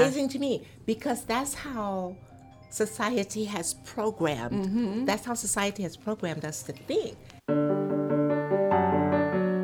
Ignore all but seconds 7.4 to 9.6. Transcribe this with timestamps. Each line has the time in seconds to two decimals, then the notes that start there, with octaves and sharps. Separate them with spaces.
7.48 D3
7.69 G3
7.90 D3
8.10 D3
8.30 D4
8.51 G3
8.71 F#2 F#5 A5
8.92 D3
9.12 D4
9.32 F#3